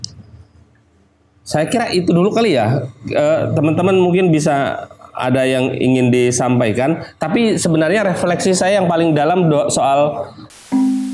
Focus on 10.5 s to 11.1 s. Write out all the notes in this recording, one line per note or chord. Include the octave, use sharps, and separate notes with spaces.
G#3 C4